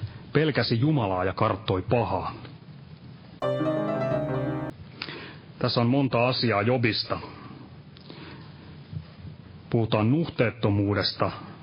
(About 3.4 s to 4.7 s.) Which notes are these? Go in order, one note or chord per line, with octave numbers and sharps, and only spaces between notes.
C3 D5
D#3
D#5
G#3
E5
C3
E5
D2 D#5
C3
D5
D#3